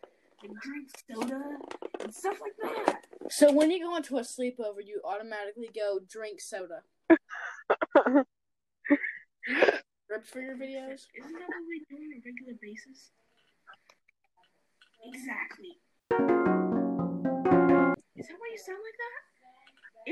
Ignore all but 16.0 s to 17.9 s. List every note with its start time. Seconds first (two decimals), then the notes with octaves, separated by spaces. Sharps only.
16.11 F#4 A#4
16.19 A#3 C#4
16.28 F4 G#4
16.46 F#3 D#4 F#4
16.72 A#3 C#4
16.99 F3
17.25 C4
17.45 F#4
17.51 F3 C#4 F4
17.69 C#4 F4
17.78 C4